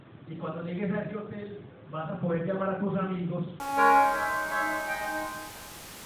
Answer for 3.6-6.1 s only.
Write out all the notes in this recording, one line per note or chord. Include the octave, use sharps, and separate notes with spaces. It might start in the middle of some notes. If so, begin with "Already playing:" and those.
Already playing: C#4
G#3 A#4 C#5
D#4
C#5 E5
G#3
D#4 C#5 E5
G#3
D#5 G5
D#4